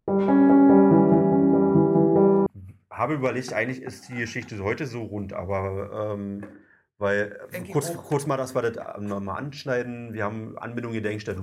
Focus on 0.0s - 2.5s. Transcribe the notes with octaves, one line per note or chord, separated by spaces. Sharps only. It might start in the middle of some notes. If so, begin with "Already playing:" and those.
G3
C#4
C#4
G3
E3
E3
C#4
G3
E3
E3
G3